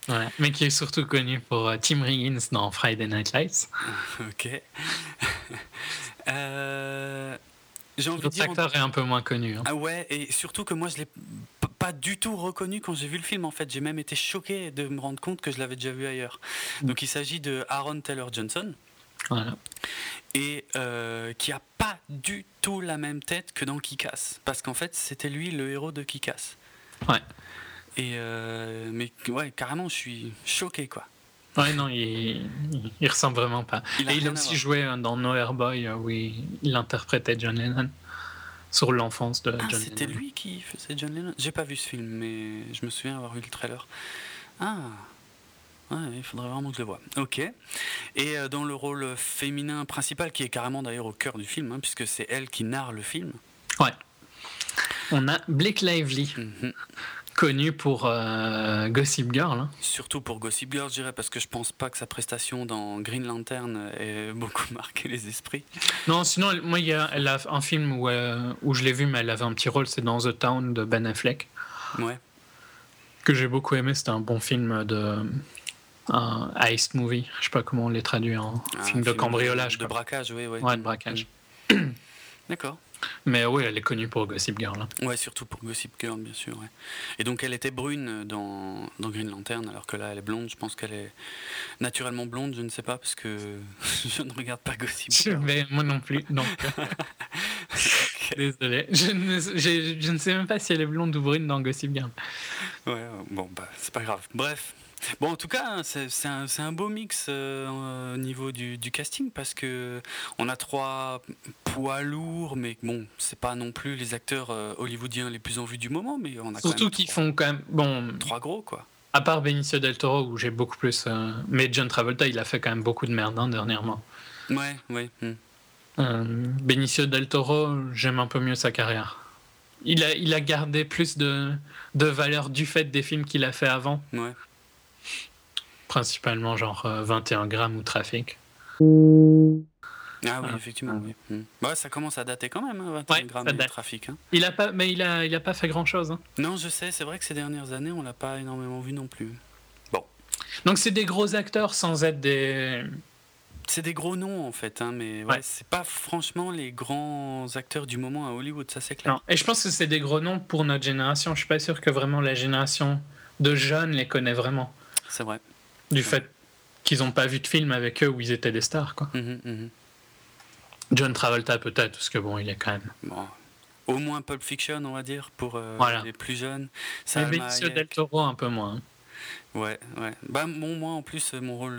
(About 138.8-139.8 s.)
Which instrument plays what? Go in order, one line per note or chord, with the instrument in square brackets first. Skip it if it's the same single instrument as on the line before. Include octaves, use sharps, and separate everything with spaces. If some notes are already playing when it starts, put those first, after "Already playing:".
Already playing: [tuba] D#3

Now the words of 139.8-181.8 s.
Ah oui, effectivement, oui. Hmm. Bah, ça commence à dater quand même, 21 hein, grammes de trafic. Hein. Il a pas, mais il a, il a pas fait grand chose. Hein. Non, je sais, c'est vrai que ces dernières années, on l'a pas énormément vu non plus. Bon. Donc c'est des gros acteurs sans être des. C'est des gros noms en fait, hein, mais ouais, c'est pas franchement les grands acteurs du moment à Hollywood, ça c'est clair. Et je pense que c'est des gros noms pour notre génération. Je suis pas sûr que vraiment la génération de jeunes les connaît vraiment. C'est vrai. Du fait qu'ils n'ont pas vu de film avec eux où ils étaient des stars. Quoi. Mhm, mhm. John Travolta peut-être, parce que bon, il est quand même... Bon. Au moins Pulp Fiction, on va dire, pour euh, les plus jeunes. Ça Benicio del Toro, un peu moins. Ouais, ouais. Bah, bon, moi, en plus, mon rôle...